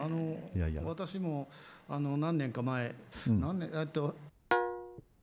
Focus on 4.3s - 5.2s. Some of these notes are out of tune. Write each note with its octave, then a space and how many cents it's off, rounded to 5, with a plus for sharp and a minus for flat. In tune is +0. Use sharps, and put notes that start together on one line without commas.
F4 +45 A#4 +45 G#5 +0